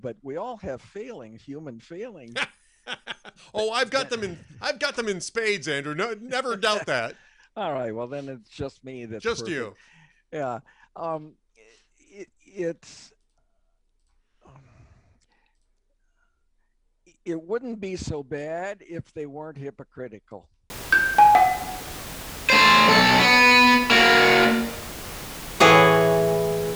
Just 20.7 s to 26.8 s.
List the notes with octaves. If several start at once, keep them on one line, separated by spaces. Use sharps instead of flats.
G6
G#5
F#5
A3 C5
B1 A4
B3
A#3 F#4
A2 E3 G#4 C#5 F#5